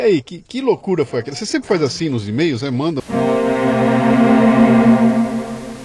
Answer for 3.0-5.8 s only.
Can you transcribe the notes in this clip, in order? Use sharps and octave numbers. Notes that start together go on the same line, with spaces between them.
C3 A#3